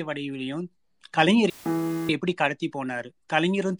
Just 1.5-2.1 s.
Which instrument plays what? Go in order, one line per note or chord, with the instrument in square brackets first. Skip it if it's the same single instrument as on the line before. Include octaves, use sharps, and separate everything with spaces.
[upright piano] E3 [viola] G#4